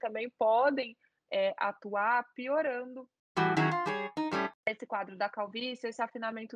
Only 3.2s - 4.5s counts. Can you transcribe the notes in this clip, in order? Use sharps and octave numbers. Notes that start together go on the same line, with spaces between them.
A2 E3 G3 F#4
D#3 F#3 C#4 E4 F#4 G#4
F4
G3 G#4 C#5
D#4
A2 G3 A3 C#4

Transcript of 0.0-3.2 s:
também podem é, atuar piorando